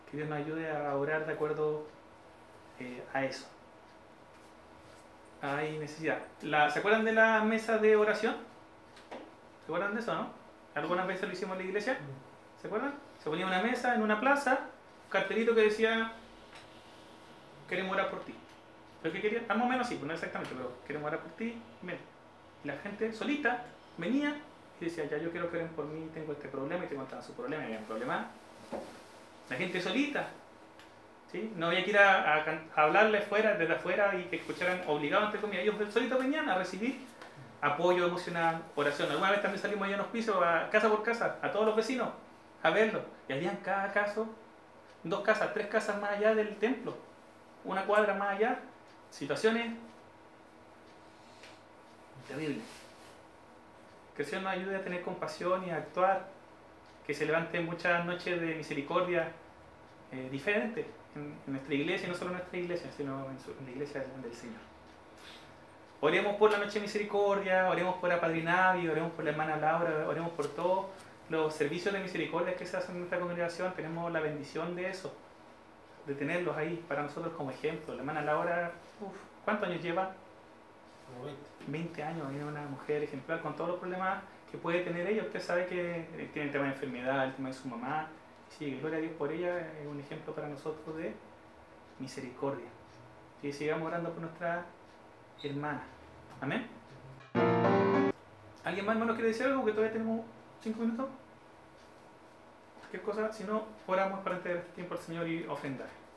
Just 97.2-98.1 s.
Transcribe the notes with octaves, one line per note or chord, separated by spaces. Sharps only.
A#2 F3 A#3 E4
G2 G3 C4
G3 C#4